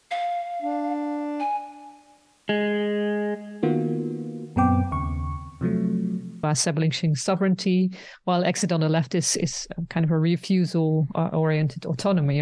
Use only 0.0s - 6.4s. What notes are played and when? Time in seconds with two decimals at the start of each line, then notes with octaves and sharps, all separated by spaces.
0.11 F5
0.62 D4
1.40 G#5
2.49 G#3
3.63 D#3 A#3 B3 F4 F#4
4.56 F#2 A#2 B3 C4 G5 D6
4.91 D#2 C#3 C#6
5.61 C3 F3 F#3 A3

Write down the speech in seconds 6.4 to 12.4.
uh, establishing sovereignty, while exit on the left is is kind of a refusal uh, oriented autonomy.